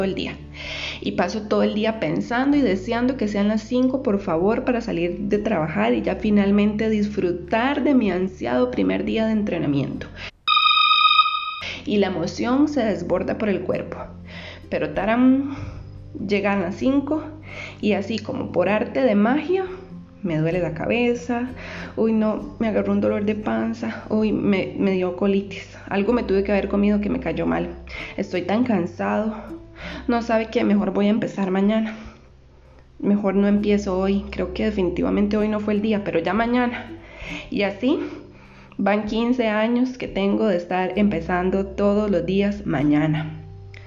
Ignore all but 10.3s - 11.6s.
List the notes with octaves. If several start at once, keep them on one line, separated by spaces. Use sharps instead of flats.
D#6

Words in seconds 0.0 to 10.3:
el día. Y paso todo el día pensando y deseando que sean las 5 por favor para salir de trabajar y ya finalmente disfrutar de mi ansiado primer día de entrenamiento.